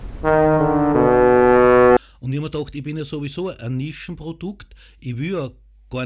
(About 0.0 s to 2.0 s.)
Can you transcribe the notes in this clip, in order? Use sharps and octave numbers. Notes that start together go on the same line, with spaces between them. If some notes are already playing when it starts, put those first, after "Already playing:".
D#3
D3
B2